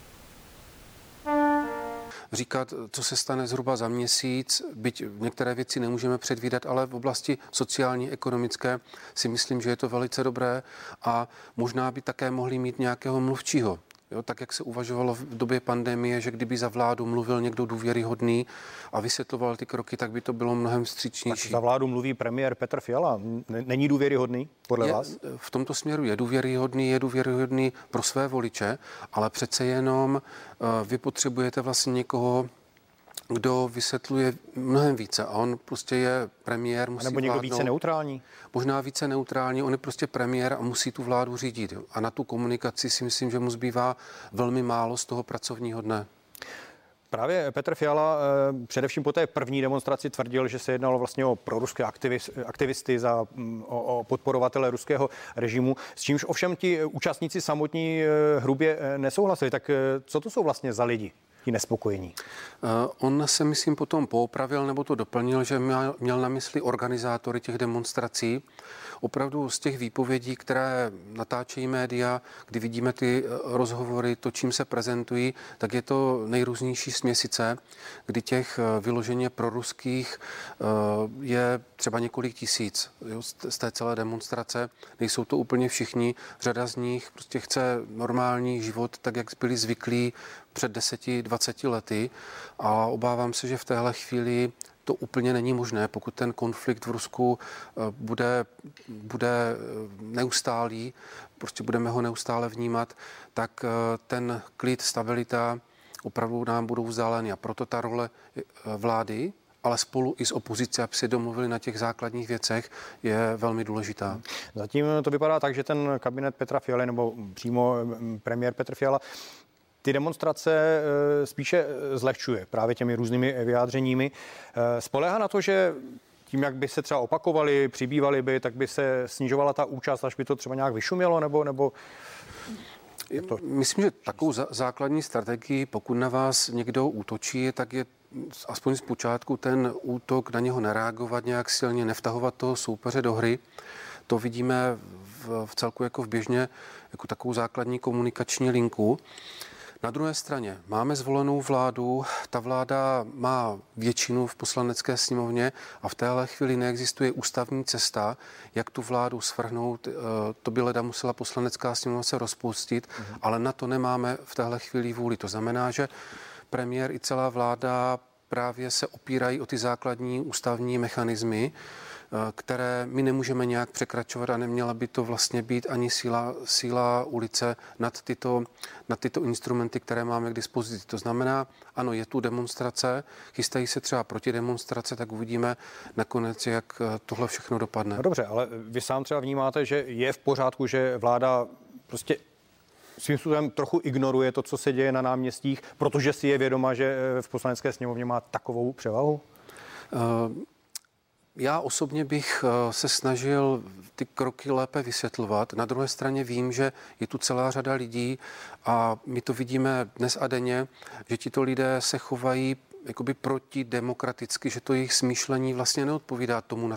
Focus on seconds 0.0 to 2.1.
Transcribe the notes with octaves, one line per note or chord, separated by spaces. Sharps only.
D4
A#3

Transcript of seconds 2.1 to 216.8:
říkat, co se stane zhruba za měsíc, byť některé věci nemůžeme předvídat, ale v oblasti sociální, ekonomické si myslím, že je to velice dobré a možná by také mohli mít nějakého mluvčího Jo, tak, jak se uvažovalo v době pandemie, že kdyby za vládu mluvil někdo důvěryhodný a vysvětloval ty kroky, tak by to bylo mnohem vstřícnější. Tak za vládu mluví premiér Petr Fiala. Není důvěryhodný podle je, vás? V tomto směru je důvěryhodný, je důvěryhodný pro své voliče, ale přece jenom uh, vy potřebujete vlastně někoho, kdo vysvětluje mnohem více a on prostě je premiér, musí a nebo někdo vládnout, více neutrální? Možná více neutrální, on je prostě premiér a musí tu vládu řídit. A na tu komunikaci si myslím, že mu zbývá velmi málo z toho pracovního dne. Právě Petr Fiala především po té první demonstraci tvrdil, že se jednalo vlastně o proruské aktivisty za, mm, o, o podporovatele ruského režimu, s čímž ovšem ti účastníci samotní hrubě nesouhlasili. Tak co to jsou vlastně za lidi? Ti nespokojení? Eh, on se, myslím, potom poopravil nebo to doplnil, že měl, měl na mysli organizátory těch demonstrací. Opravdu z těch výpovědí, které natáčejí média, kdy vidíme ty eh, rozhovory, to, čím se prezentují, tak je to nejrůznější směsice, kdy těch eh, vyloženě proruských je třeba několik tisíc jo, z té celé demonstrace. Nejsou to úplně všichni. Řada z nich prostě chce normální život, tak jak byli zvyklí před 10-20 lety a obávám se, že v téhle chvíli to úplně není možné, pokud ten konflikt v Rusku eh, bude, bude eh, neustálý, prostě budeme ho neustále vnímat, tak eh, ten klid, stabilita opravdu nám budou vzdáleny. A proto ta role vlády, ale spolu i s opozicí, aby si domluvili na těch základních věcech, je velmi důležitá. Zatím to vypadá tak, že ten kabinet Petra Fialy nebo přímo premiér Petr Fiala ty demonstrace eh, spíše eh, zlehčuje právě těmi různými vyjádřeními. Eh, spolehá na to, že tím, jak by se třeba opakovali, přibývali by, tak by se snižovala ta účast, až by to třeba nějak vyšumělo, nebo, nebo to... Myslím, že takovou základní strategii, pokud na vás někdo útočí, tak je aspoň z počátku ten útok na něho nereagovat nějak silně, nevtahovat toho soupeře do hry. To vidíme v, v celku jako v běžně, jako takovou základní komunikační linku. Na druhé straně máme zvolenou vládu, ta vláda má většinu v poslanecké sněmovně a v téhle chvíli neexistuje ústavní cesta, jak tu vládu svrhnout. Eh, to by leda musela poslanecká sněmovna se rozpustit, mhm. ale na to nemáme v téhle chvíli vůli. To znamená, že premiér i celá vláda právě se opírají o ty základní ústavní mechanismy, které my nemůžeme nějak překračovat a neměla by to vlastně být ani síla, síla ulice nad tyto, nad tyto instrumenty, které máme k dispozici. To znamená, ano, je tu demonstrace, chystají se třeba proti demonstrace, tak uvidíme nakonec, jak eh, tohle všechno dopadne. No dobře, ale vy sám třeba vnímáte, že je v pořádku, že vláda prostě svým způsobem trochu ignoruje to, co se děje na náměstích, protože si je vědoma, že eh, v poslanecké sněmovně má takovou převahu? Uh, já osobně bych eh, se snažil ty kroky lépe vysvětlovat. Na druhé straně vím, že je tu celá řada lidí a my to vidíme dnes a denně, že tito lidé se chovají jakoby protidemokraticky, že to jejich smýšlení vlastně neodpovídá tomu, na